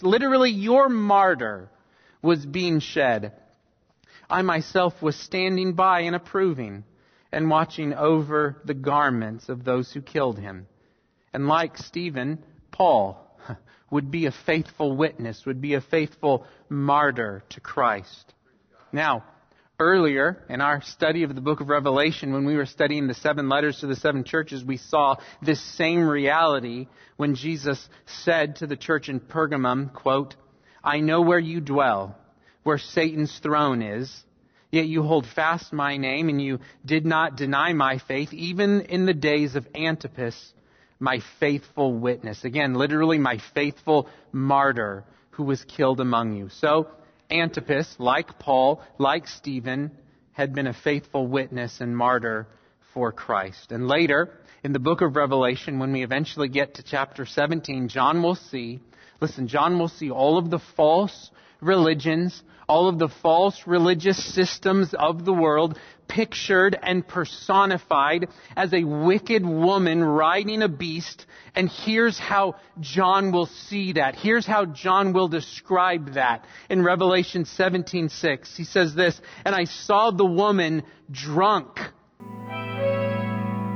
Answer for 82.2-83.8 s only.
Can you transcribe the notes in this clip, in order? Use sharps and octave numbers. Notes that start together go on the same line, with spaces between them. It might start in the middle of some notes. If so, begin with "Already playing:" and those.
Already playing: A2 G3 B3
E5 G5
C#5 E5